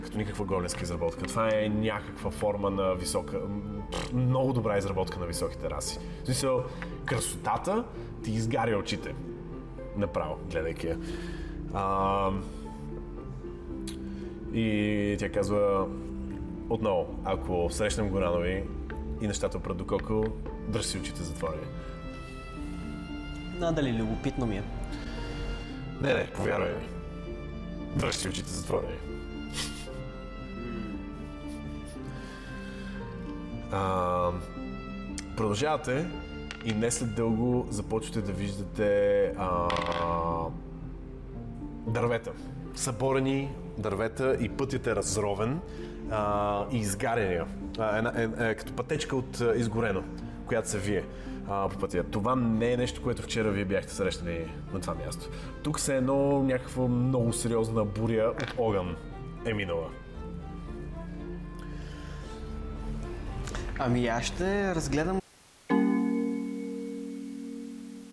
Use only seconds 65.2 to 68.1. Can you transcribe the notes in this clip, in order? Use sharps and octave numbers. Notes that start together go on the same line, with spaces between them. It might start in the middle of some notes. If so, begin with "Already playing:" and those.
G3 A#3 C#4 A#4 C#7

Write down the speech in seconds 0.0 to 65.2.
като никаква голенска изработка. Това е някаква форма на висока, много добра изработка на високите раси. В смисъл, красотата ти изгаря очите. Направо, гледайки я. А, и тя казва отново, ако срещнем Горанови и нещата опрат до Коко, дръж си очите затворени. Надали любопитно ми е. Не, не, повярвай ми. Дръж очите затворени. А, продължавате и не след дълго започвате да виждате а, дървета. Съборени дървета и пътят е разровен а, и изгарения. А, една, е, е, като пътечка от а, изгорено, която се вие а, по пътя. Това не е нещо, което вчера вие бяхте срещани на това място. Тук се едно някаква много сериозна буря от огън е минала. Ами аз ще разгледам